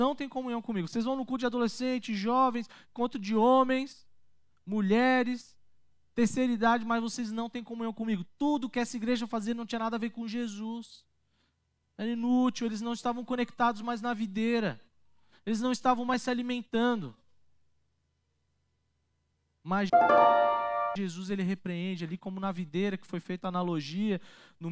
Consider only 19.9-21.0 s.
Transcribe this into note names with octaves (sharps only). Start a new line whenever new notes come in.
F5
A5
D5
A#5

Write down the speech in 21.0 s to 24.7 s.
Jesus ele repreende ali como na videira que foi feita a analogia no